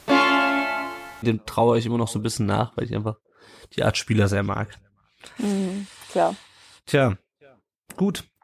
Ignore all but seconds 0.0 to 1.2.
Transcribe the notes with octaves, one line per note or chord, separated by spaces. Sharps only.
A3 C#4 F4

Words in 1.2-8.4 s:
dem traue ich immer noch so ein bisschen nach, weil ich einfach die Art Spieler sehr mag. Mhm, klar. Tja, gut,